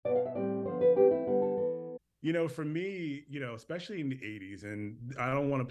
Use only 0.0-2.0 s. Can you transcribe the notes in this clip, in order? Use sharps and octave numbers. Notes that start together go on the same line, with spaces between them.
B2 B3 D5
F5
E5
A2 G3 C4 D5
D3 F3 B3 C5
B4
E3 A3 C4 G4
E4
D3 G3 B3
A4
E3 B3 A4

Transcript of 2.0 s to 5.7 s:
you know, for me, you know, especially in the '80s, and I don't want to